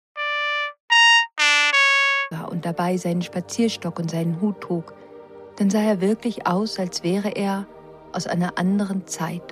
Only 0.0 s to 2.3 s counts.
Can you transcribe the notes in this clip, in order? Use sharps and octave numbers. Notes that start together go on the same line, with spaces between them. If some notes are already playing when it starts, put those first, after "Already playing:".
D5
A#5
D4
C#5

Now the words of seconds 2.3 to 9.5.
war und dabei seinen Spazierstock und seinen Hut trug, dann sah er wirklich aus, als wäre er aus einer anderen Zeit